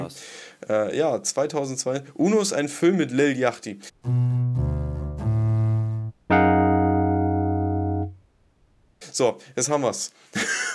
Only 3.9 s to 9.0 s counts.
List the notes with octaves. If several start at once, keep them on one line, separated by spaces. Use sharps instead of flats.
B2
D2
A2
F#2 D#4 G#4 F5 F#5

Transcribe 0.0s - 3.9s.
Krass. Äh, ja, 2002. Uno ist ein Film mit Lil Yachty.